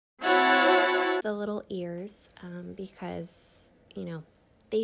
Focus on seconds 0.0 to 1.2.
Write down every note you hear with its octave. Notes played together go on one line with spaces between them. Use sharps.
C4 E4 F#4 C#5 F#5 A5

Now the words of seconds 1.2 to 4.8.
the little ears um, because, you know, they